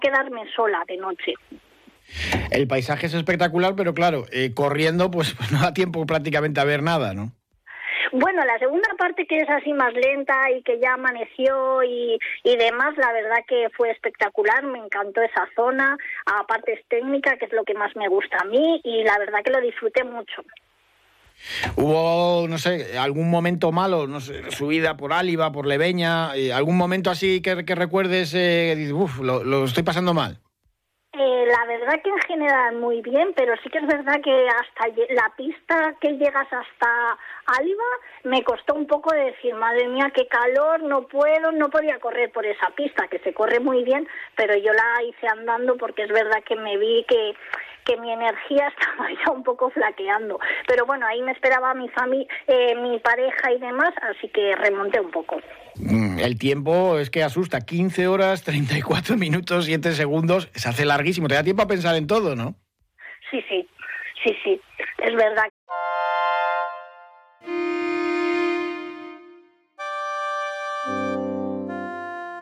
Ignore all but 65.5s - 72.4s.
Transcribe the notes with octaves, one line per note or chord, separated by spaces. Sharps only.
C5 D#5 F5 A5 C6
D#4 F4
D5 G5 D6
G2 C4
F4